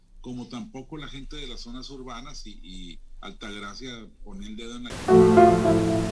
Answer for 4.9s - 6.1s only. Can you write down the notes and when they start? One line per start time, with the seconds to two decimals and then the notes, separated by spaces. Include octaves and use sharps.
5.08 A2 F3 A3 F#4
5.37 F4
5.65 E4